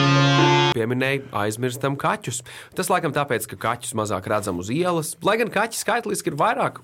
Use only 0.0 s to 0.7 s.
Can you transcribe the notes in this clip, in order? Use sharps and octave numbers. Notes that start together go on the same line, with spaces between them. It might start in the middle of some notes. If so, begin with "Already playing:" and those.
Already playing: C#3 F3
C#4
D3 F4